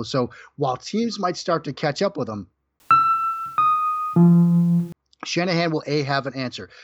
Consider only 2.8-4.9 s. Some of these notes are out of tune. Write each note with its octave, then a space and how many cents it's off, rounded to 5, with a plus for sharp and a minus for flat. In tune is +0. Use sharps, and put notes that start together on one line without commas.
E6 +20
D#6 -5
F3 -30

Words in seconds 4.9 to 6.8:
Shanahan will A have an answer.